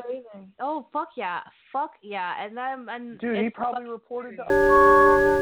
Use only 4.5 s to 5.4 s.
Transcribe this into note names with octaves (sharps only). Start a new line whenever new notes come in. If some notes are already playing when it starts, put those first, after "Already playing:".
Already playing: D4 G4 C#5
C#6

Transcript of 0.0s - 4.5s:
so either. Oh fuck yeah, fuck yeah, and then and Dude, he probably fucking reported to.